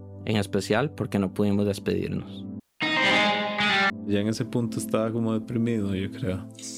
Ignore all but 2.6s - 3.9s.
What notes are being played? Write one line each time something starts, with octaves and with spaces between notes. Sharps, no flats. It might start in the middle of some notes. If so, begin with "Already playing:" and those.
D#4
C4
G3
G#3
G#3
G3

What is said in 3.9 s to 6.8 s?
Ya en ese punto estaba como deprimido, yo creo.